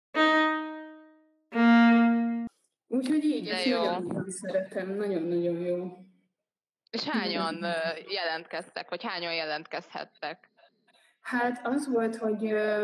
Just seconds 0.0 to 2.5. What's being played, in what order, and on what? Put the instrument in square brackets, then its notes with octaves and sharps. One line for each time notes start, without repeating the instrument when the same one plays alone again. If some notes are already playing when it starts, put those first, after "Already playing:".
[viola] D#4
A#3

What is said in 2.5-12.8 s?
Úgyhogy így, és nagyon szeretem, nagyon-nagyon jó. És hányan jelentkeztek, vagy hányan jelentkezhettek? Hát az volt, hogy,